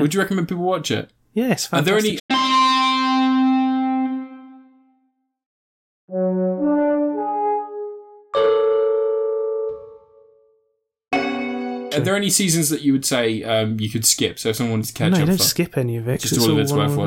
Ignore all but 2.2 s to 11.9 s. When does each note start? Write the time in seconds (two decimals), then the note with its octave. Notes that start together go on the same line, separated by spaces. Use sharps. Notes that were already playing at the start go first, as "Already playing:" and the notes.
2.30 C4 C6
6.11 F#3
6.60 D4
7.15 G#4
8.34 A4 A#4 C#5 D6
11.13 B3 C#4 G4 C#5 F#5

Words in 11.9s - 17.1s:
Are there any seasons that you would say um, you could skip? So if someone wanted to catch no, you up, don't for, skip any of it. 'cause just all of it's one worth on one.